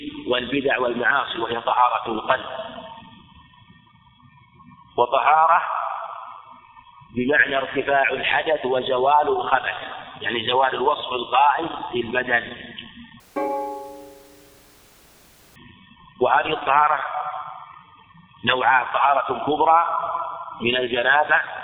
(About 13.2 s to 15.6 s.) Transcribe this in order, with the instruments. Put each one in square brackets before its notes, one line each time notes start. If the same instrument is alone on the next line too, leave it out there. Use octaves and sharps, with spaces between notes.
[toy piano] D4 G4 G#4 C#5 F#5